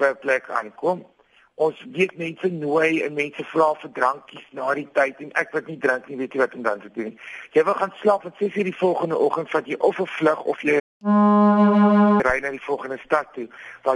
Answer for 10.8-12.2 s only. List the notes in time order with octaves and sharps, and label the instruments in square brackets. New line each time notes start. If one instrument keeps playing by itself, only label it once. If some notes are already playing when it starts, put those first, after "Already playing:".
[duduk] G#3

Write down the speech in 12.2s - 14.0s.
ry na die volgende stad toe waar